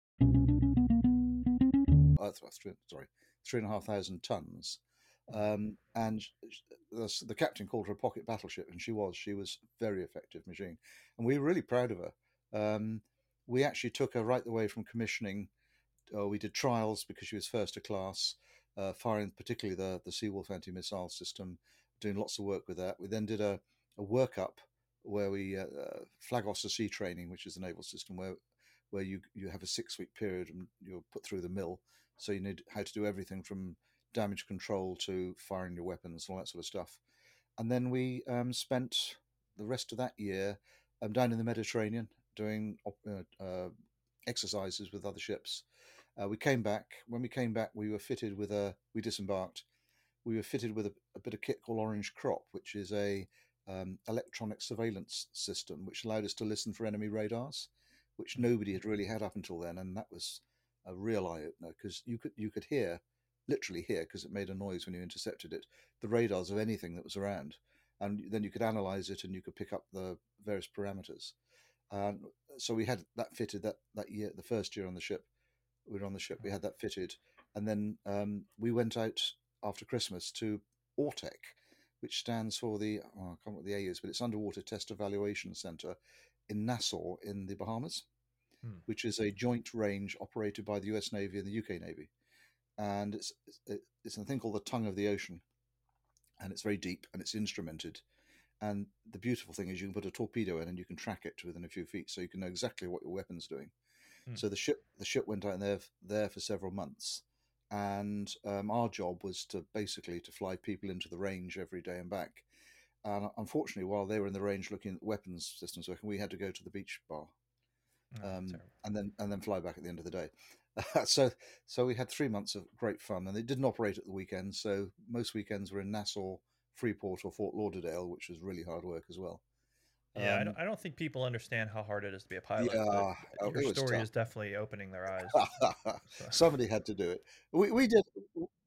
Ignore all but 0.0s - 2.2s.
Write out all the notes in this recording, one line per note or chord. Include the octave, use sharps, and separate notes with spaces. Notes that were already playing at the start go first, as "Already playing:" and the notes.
C2 B2 C#4
C#4
D4
C#4
B3
A#3
B3
B3
C4
C#4
D#2 D3 C#4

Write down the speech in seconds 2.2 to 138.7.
Uh, three, sorry, three and a half thousand tons. Um, and the, the captain called her a pocket battleship, and she was. She was very effective machine, and we were really proud of her. Um, we actually took her right the way from commissioning. Uh, we did trials because she was first to class, uh, firing particularly the the Seawolf anti-missile system, doing lots of work with that. We then did a, a workup where we uh, uh, flag officer sea training, which is the naval system where where you you have a six week period and you're put through the mill. So you need how to do everything from damage control to firing your weapons, and all that sort of stuff. And then we um, spent the rest of that year um, down in the Mediterranean doing uh, uh, exercises with other ships. Uh, we came back. When we came back, we were fitted with a. We disembarked. We were fitted with a, a bit of kit called Orange Crop, which is a um, electronic surveillance system, which allowed us to listen for enemy radars, which nobody had really had up until then, and that was a real eye opener because you could you could hear, literally hear, because it made a noise when you intercepted it, the radars of anything that was around, and then you could analyze it and you could pick up the various parameters. And so we had that fitted that that year, the first year on the ship. We were on the ship. We had that fitted, and then um, we went out after Christmas to AUTEC, which stands for the oh, I can't remember what the A is, but it's Underwater Test Evaluation Center in Nassau in the Bahamas, Hmm. which is a joint range operated by the U.S. Navy and the UK Navy, and it's it's a thing called the tongue of the ocean, and it's very deep and it's instrumented. And the beautiful thing is you can put a torpedo in and you can track it to within a few feet, so you can know exactly what your weapon's doing. Hmm. So the ship the ship went out there there for several months, and um, our job was to basically to fly people into the range every day and back. And unfortunately, while they were in the range looking at weapons systems working, we had to go to the beach bar Oh, um, and then and then fly back at the end of the day. so so we had three months of great fun, and they didn't operate at the weekends. So most weekends were in Nassau, Freeport, or Fort Lauderdale, which was really hard work as well. Yeah, I, Um, don't, I don't think people understand how hard it is to be a pilot. Yeah, oh, your story tough. is definitely opening their eyes. So- Somebody had to do it. We, we did.